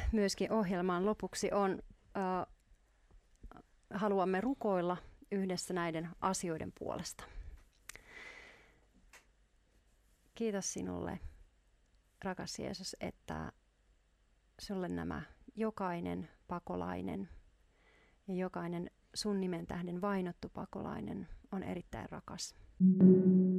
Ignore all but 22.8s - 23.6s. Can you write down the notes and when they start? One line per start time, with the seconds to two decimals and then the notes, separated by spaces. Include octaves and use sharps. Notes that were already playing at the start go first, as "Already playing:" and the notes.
Already playing: F#3
23.01 F#3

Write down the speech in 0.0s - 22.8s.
myöskin ohjelman lopuksi on, äh, haluamme rukoilla yhdessä näiden asioiden puolesta. Kiitos sinulle, rakas Jeesus, että sulle nämä jokainen pakolainen ja jokainen sun nimen tähden vainottu pakolainen on erittäin rakas.